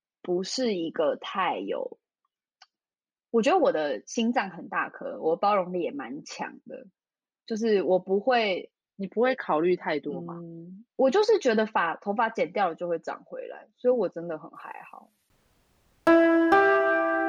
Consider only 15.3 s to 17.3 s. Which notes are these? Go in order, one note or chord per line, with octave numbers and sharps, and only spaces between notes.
E4
G4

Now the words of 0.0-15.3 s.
不是一个太有，我觉得我的心脏很大颗，我包容力也蛮强的，就是我不会，你不会考虑太多吗？嗯，我就是觉得发头发剪掉了就会长回来，所以我真的很还好。